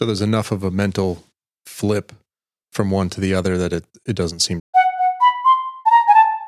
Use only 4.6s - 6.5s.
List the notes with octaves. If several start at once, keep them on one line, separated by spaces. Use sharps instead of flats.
F#5
F#5
B5
C6
A5
A#5
G#5
A5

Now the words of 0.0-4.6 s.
there's enough of a mental flip from one to the other that it, it doesn't seem